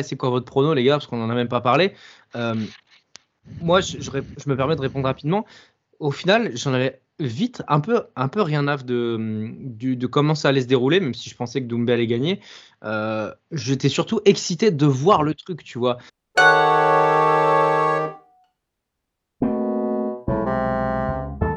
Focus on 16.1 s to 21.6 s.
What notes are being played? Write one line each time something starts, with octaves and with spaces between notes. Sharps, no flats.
D#3 G4 A4 C#5 F#5
B2 A3 A#3 C4
B1 A2 F3 G#3
C3
C#2
D#2 G#2 G3 A4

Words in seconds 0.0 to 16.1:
c'est quoi votre prono les gars? Parce qu'on n'en a même pas parlé. Moi, je, je rép- je me permets de répondre rapidement. Au final, j'en avais vite un peu, un peu rien à de, de comment ça allait se dérouler, même si je pensais que Doumbé allait gagner. Euh, J'étais surtout excité de voir le truc, tu vois.